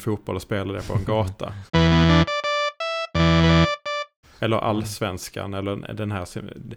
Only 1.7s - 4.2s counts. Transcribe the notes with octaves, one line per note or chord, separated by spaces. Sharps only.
E2 E3 B4
B3
D4
D5
D5
E5
E2 E3 D5
B4
D5
D5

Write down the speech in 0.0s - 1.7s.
fotboll och spela det på en gata.